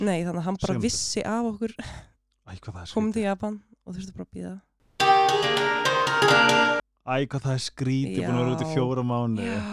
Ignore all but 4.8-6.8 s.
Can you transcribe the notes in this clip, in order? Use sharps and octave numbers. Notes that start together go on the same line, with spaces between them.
D#3 G4
G#4
A#3 D4
A#4
D#3 C5
A#4
G#4
A#3 D4 A#4
A#4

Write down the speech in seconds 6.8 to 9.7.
Æ, hvað það er skrítið, búin að vera út í fjóra mánu.